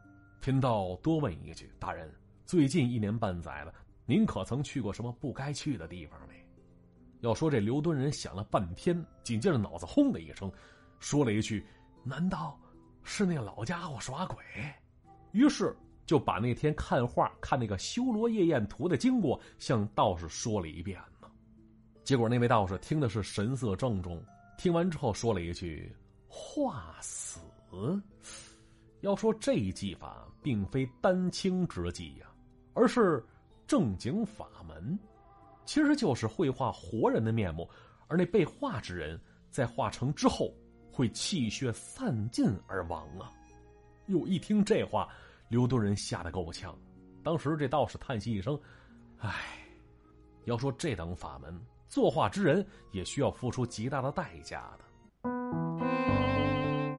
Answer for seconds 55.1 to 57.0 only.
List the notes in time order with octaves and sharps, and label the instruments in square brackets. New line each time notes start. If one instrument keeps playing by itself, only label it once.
[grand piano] B3
E3
[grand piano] B3 [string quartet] C4
[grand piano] G1
D3
D3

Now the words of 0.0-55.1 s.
贫道多问一句，大人，最近一年半载了，您可曾去过什么不该去的地方没？要说这刘敦仁想了半天，紧接着脑子轰的一声，说了一句：“难道是那老家伙耍鬼？”于是就把那天看画、看那个修罗夜宴图的经过向道士说了一遍呢。结果那位道士听的是神色郑重，听完之后说了一句：“化死。”要说这一技法并非丹青之技呀，而是正经法门。其实就是绘画活人的面目，而那被画之人在画成之后会气血散尽而亡啊！哟，一听这话，刘敦仁吓得够呛。当时这道士叹息一声：“唉，要说这等法门，作画之人也需要付出极大的代价的。